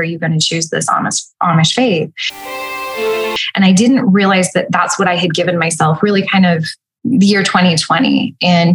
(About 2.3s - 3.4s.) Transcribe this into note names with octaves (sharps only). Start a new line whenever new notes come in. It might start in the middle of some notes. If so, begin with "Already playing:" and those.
Already playing: D4 G4
C5
A3 F4 A4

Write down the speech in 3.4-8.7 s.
And I didn't realize that that's what I had given myself really kind of the year 2020 in